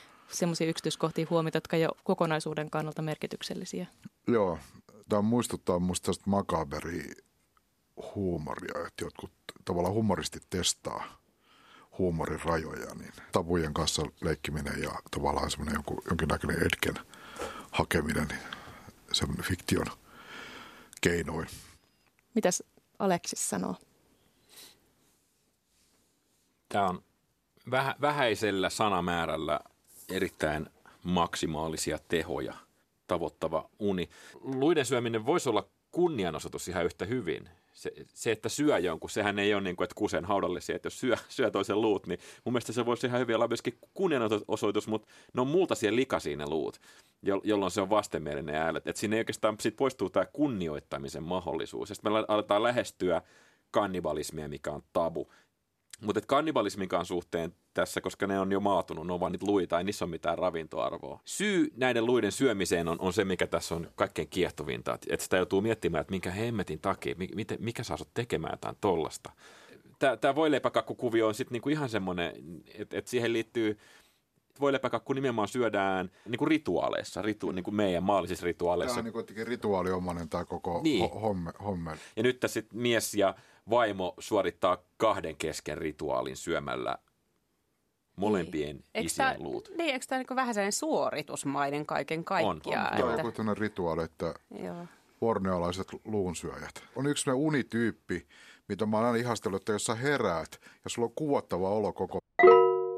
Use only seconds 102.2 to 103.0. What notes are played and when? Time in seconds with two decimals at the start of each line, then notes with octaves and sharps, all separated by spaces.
102.39 F5
102.43 F#4
102.47 A#4
102.51 B5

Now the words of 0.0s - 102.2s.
semmoisia yksityiskohtia huomiota, jotka ei ole kokonaisuuden kannalta merkityksellisiä. Joo, tämä muistuttaa minusta tästä makaberi huumoria, että jotkut tavallaan humoristit testaa huumorin rajoja, niin tabujen kanssa leikkiminen ja tavallaan semmoinen jonkun, jonkinnäköinen etken hakeminen niin semmoinen fiktion keinoin. Mitäs Aleksis sanoo? Tämä on vähä, vähäisellä sanamäärällä erittäin maksimaalisia tehoja tavoittava uni. Luiden syöminen voisi olla kunnianosoitus ihan yhtä hyvin. Se, se, että syö jonkun, sehän ei ole niin kuin, että kusen haudallisia, että jos syö, syö toisen luut, niin mun mielestä se voisi ihan hyvin olla myöskin kunnianosoitus, mutta ne on multaisia likaisia ne luut, jolloin se on vastenmielinen äälet. Että siinä ei oikeastaan sit poistuu tämä kunnioittamisen mahdollisuus. Ja sitten me aletaan lähestyä kannibalismia, mikä on tabu. Mutta kannibalismikaan suhteen tässä, koska ne on jo maatunut, ne on vaan niitä luita, ei niissä ole mitään ravintoarvoa. Syy näiden luiden syömiseen on, on se, mikä tässä on kaikkein kiehtovinta, että, sitä joutuu miettimään, että minkä hemmetin takia, mikä, mikä saa sut tekemään jotain tollasta. Tämä voileipäkakkukuvio on sitten niinku ihan semmoinen, että, että siihen liittyy voileipäkakku nimenomaan syödään niin kuin rituaaleissa, ritu, niin kuin meidän maallisissa rituaaleissa. Tämä on niin kuitenkin rituaaliomainen tämä koko niin. homme, homme. Ja nyt tässä mies ja vaimo suorittaa kahden kesken rituaalin syömällä molempien niin. isien tämä, luut. Niin, eikö tämä niin vähän sellainen suoritusmaiden kaiken kaikkiaan? On, on. Tämä on joku rituaali, että Joo. borneolaiset luunsyöjät. On yksi unityyppi, mitä mä oon aina ihastellut, että jos sä heräät ja sulla on kuvottava olo koko